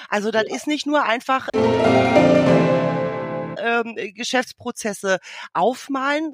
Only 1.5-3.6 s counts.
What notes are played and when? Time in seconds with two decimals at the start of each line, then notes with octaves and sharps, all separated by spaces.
1.54 A#2 A3 C4 A4
1.64 A#4
1.74 A4
1.79 E5
1.84 A#2 G3 C4 F5
1.95 G5
2.05 F5
2.15 D3 F3 C4 D5
2.35 D5
2.46 C3 E3 A3 C5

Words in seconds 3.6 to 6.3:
ähm, Geschäftsprozesse aufmalen,